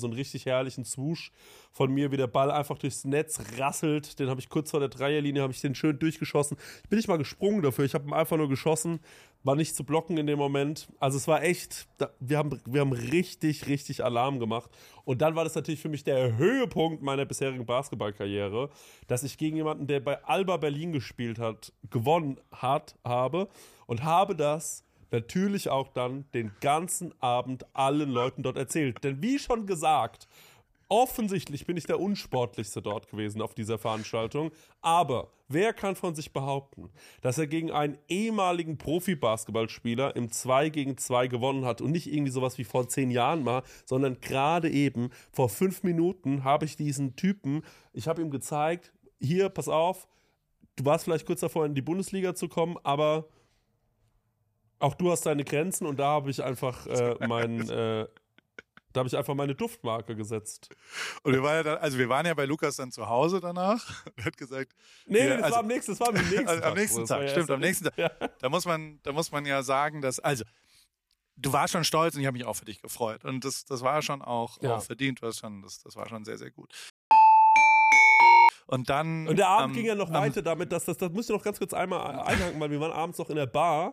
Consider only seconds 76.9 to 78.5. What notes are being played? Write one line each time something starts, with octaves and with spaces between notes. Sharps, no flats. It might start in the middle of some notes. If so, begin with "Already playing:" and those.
A5
D7
C#7
A#5